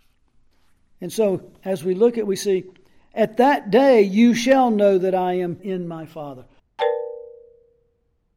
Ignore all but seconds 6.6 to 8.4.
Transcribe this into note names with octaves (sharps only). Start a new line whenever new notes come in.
A#4 B4 D5 G5 A5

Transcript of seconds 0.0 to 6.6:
And so, as we look at, we see at that day you shall know that I am in my Father.